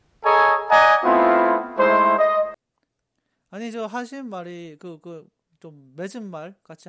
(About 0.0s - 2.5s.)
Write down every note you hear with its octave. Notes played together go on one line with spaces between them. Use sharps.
G#4 A4 C#5 D#5 G#5 A#5
D5 D#5 F#5 G#5 A#5
A3 B3 C4 E4 F4
G#3 A3 D#4 E4 C5
D#5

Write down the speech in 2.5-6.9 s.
아니 저 하신 말이 그그좀 맺은 말 같이